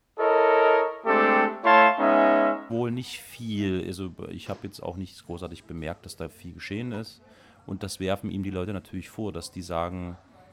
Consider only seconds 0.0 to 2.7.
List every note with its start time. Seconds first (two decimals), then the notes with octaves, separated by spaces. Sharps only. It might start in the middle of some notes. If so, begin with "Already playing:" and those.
0.19 E4 A4 A#4 C#5 D#5
1.06 G#3 A3 C4 D4 G4 A4
1.64 A3 E4 C#5 F5 A5 C6
1.98 G#3 B3 C#4 D#4 D#5 E5